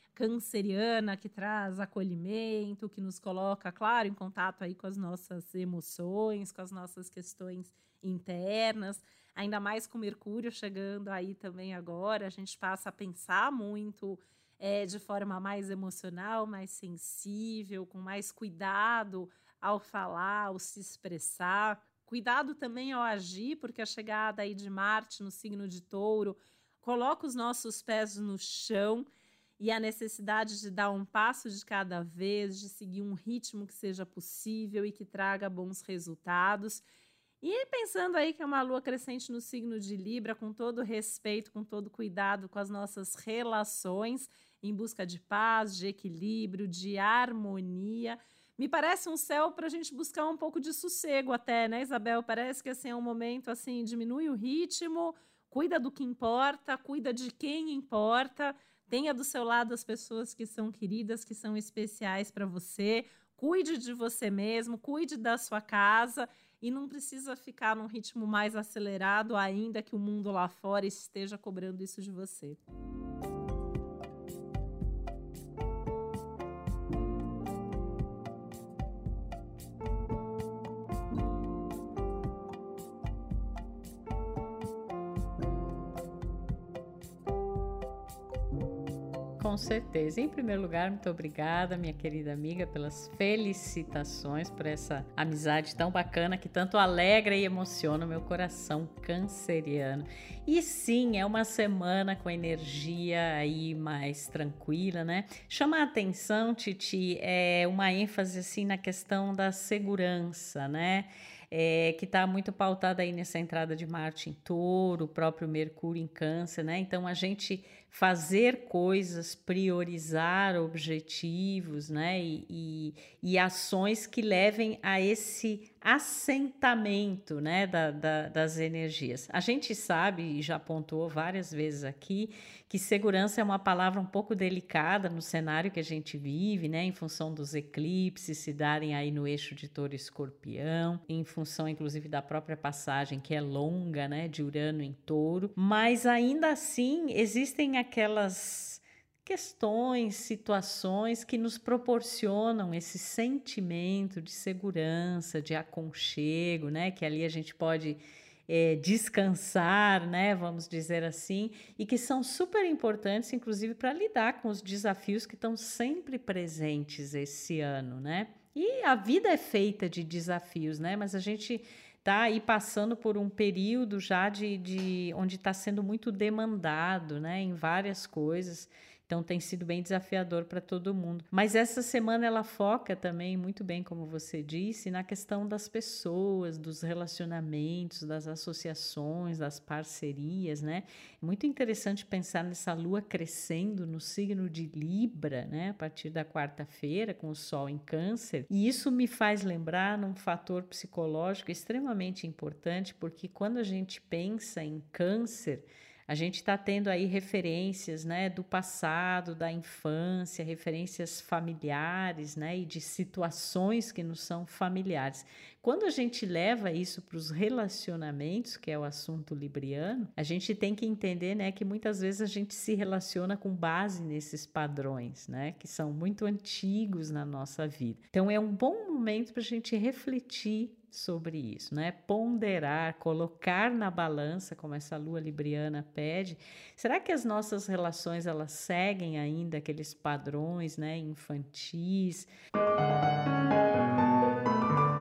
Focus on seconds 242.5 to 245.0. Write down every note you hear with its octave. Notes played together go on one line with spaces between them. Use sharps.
G#3 D6
D6
D3 F#5
F#5
D3 F#5
C#4
G#3 G#5
B2
B2 A5
B3
A3 B5
D6
D3
D6